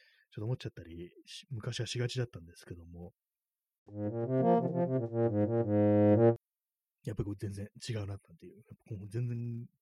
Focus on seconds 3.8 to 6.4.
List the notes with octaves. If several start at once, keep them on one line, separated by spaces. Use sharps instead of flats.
G#2
A#2
C3
F3 A#3
C3 F3
D#3
C3 F3
C3
A#2
A#2
G#2
A#2
G#2
A#2